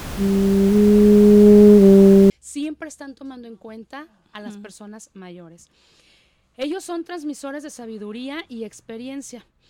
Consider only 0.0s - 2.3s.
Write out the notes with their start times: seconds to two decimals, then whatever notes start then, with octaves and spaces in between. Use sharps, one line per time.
0.18 G3
0.71 G#3
1.79 G3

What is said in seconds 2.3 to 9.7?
siempre están tomando en cuenta a las personas mayores. Ellos son transmisores de sabiduría y experiencia.